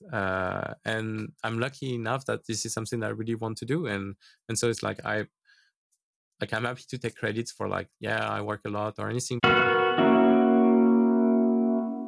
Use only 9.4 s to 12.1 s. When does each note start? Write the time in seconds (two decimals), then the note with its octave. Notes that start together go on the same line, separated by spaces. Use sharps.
9.44 B3 F#4 A#4 F#5 F6
9.98 A#3 C#4 E4 F#4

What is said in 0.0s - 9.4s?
Uh, and I'm lucky enough that this is something that I really want to do. And, and so it's like, I, like, I'm happy to take credits for like, yeah, I work a lot or anything.